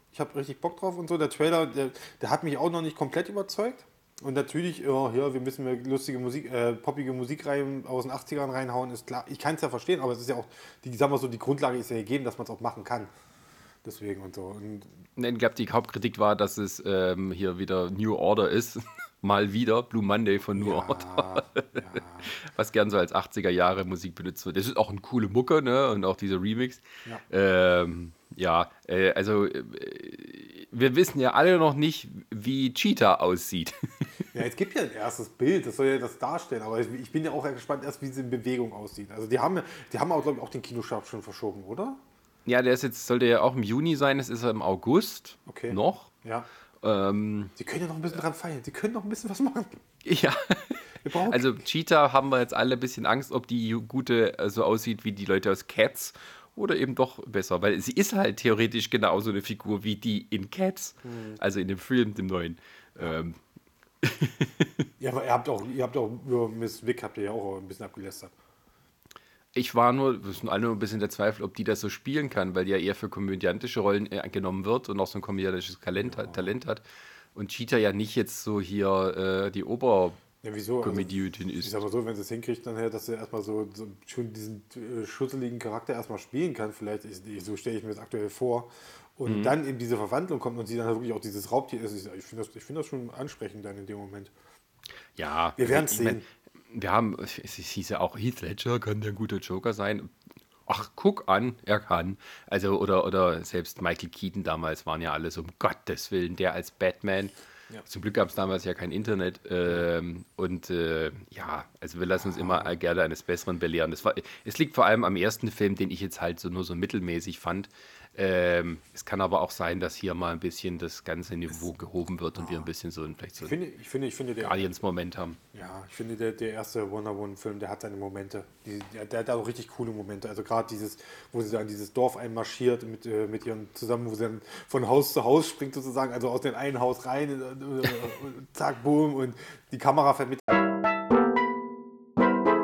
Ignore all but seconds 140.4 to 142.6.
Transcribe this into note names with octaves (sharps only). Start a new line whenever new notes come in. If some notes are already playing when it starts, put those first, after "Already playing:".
G3 E4 A#4 C#5 E5 F5
E5 A5
A#3 B3 G4 A4 A#4
B5
G3 B3 E4 A#4 C5 B5
E4 G#4 A4 C5 B5